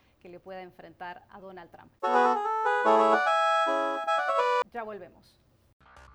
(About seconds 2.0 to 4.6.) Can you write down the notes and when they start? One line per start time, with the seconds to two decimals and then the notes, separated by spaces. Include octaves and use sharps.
2.03 B3 F#4 A4 C#5
2.13 G#4 B4
2.24 A4
2.35 G#4
2.44 A4
2.65 G#4 B4
2.85 A3 E4 G#4 A4 C#5
2.98 C#5 E5
3.13 D5 F#5
3.26 E5 G#5
3.67 C#4 E4 G#4
4.07 E5 G#5
4.18 D5 F#5
4.28 C#5 E5
4.38 B4 D5